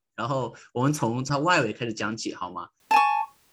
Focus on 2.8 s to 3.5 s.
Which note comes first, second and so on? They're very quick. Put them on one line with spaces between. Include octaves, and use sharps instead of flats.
A5 G#5 C#6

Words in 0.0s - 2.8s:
然后我们从它外围开始讲起，好吗？